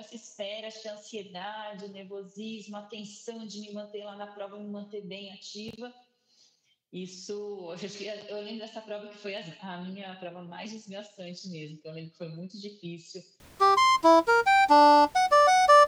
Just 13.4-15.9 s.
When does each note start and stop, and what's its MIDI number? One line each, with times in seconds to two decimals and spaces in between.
13.61 13.74 67
13.77 13.95 84
14.04 14.19 64
14.28 14.40 70
14.46 14.64 79
14.70 15.04 62
15.15 15.26 78
15.31 15.47 74
15.47 15.65 78
15.68 15.83 74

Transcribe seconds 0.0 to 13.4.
Essa espera, essa ansiedade, o nervosismo, a tensão de me manter lá na prova, me manter bem ativa. Isso, eu lembro dessa prova que foi a, minha prova mais desgastante mesmo, que eu lembro que foi muito difícil